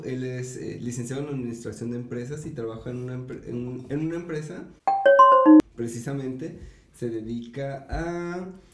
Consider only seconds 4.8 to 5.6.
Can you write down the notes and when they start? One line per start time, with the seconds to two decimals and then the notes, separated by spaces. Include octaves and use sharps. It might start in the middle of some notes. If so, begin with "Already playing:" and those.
4.87 G5
5.06 C#5
5.19 C6
5.32 C5
5.46 D#4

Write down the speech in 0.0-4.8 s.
Él es eh, licenciado en Administración de Empresas y trabaja en una, en una empresa,